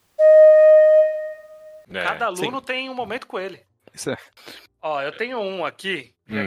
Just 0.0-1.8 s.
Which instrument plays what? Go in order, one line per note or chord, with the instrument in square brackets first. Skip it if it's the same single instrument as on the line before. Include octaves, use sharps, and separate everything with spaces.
[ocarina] D#5